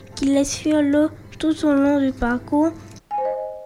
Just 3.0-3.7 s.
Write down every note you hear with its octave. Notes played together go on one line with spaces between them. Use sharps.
G#5
C5
D#5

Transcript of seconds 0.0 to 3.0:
qui laisse fuir l'eau tout au long du parcours,